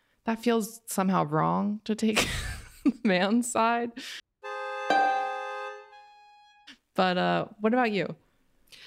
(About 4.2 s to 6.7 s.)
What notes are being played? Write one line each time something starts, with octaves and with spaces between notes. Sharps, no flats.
G#4 C5 A5
G5
G#5